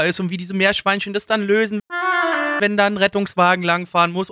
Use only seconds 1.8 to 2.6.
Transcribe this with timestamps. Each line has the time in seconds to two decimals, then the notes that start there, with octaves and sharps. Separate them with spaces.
1.91 F4
2.02 F#4
2.13 F4
2.22 E4
2.33 D4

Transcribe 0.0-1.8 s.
ist und wie diese Meerschweinchen das dann lösen,